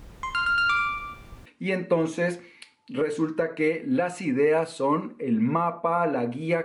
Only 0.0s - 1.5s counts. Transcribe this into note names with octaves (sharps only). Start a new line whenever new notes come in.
C6
F6
F6
F6
D6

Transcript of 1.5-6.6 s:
Y entonces resulta que las ideas son el mapa, la guía